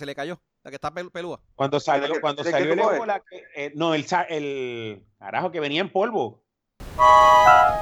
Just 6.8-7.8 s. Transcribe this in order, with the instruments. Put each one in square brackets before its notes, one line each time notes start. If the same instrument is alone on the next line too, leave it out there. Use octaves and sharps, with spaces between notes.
[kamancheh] D#5 G#5 [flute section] B5 [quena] C#6
[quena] F5 [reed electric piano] F#5 E6 F6